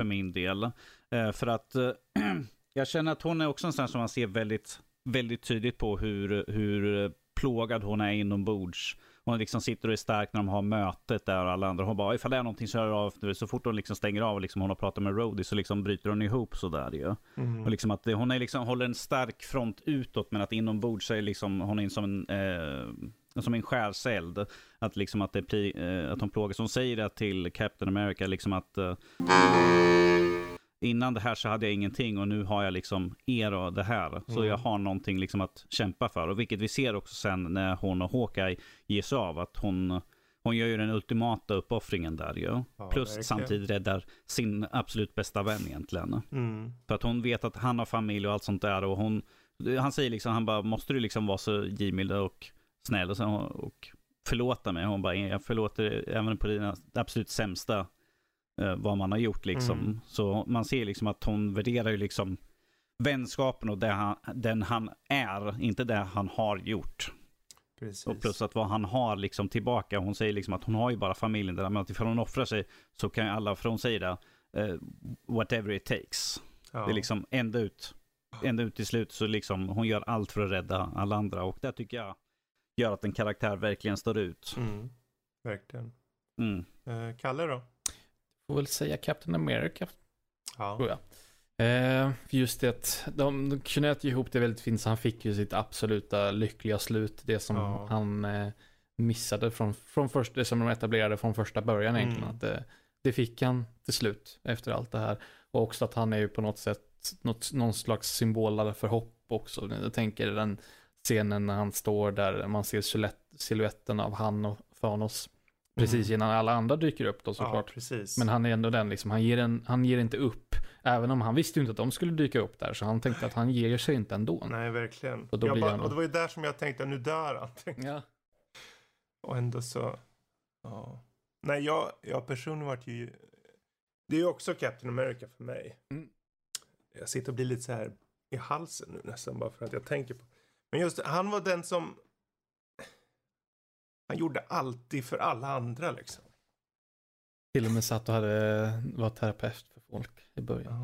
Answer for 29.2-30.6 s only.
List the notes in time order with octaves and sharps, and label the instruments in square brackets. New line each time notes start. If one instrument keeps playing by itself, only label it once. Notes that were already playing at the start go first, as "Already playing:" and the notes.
Already playing: [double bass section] A#2 F3 C4
[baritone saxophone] F#2
F2